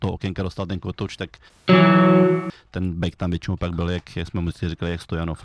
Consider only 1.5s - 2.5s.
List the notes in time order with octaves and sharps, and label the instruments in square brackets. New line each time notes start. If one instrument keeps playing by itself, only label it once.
[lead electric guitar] E3 F#3